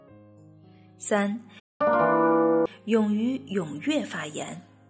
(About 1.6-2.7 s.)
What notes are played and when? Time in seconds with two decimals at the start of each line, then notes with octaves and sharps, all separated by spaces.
1.80 D4
1.87 A#3
1.93 F4
1.99 E3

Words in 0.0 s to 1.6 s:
三，